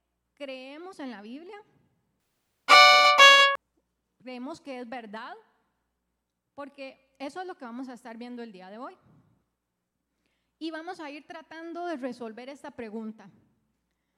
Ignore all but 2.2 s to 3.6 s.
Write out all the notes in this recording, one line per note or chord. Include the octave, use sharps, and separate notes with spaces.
D5 F#5
C#5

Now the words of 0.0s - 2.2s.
creemos en la Biblia?